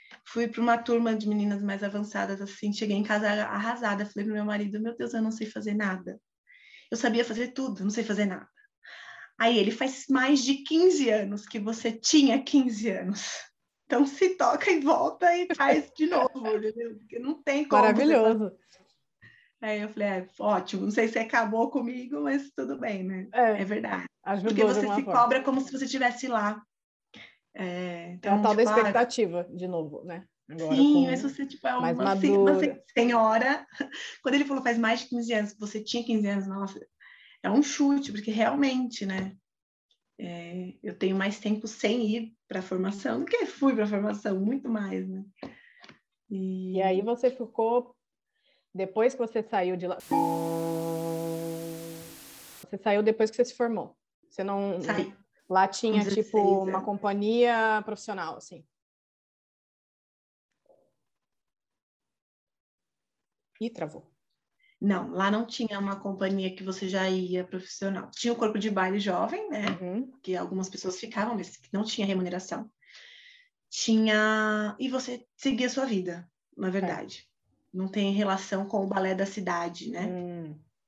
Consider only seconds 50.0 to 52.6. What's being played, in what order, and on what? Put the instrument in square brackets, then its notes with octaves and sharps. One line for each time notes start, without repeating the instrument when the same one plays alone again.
[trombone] E3 [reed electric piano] C#4 [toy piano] E4 G#5 A5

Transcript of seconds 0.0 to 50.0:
fui para uma turma de meninas mais avançadas, assim, cheguei em casa arrasada, falei pro meu marido, meu Deus, eu não sei fazer nada. Eu sabia fazer tudo, não sei fazer nada. Aí ele faz mais de 15 anos que você tinha 15 anos. Então se toca e volta e faz de novo, entendeu? Porque não tem como. Maravilhoso. Aí eu falei, é, ótimo, não sei se acabou comigo, mas tudo bem, né? É, é verdade. Porque você se forma. cobra como se você estivesse lá. É, então, é a tal tipo, da ah, expectativa, ah, de novo, né? Agora, sim, mas você tipo, é uma, uma senhora. Quando ele falou faz mais de 15 anos, você tinha 15 anos, nossa, é um chute, porque realmente, né? É, eu tenho mais tempo sem ir para a formação do que fui para a formação, muito mais, né? E... e aí você ficou depois que você saiu de lá,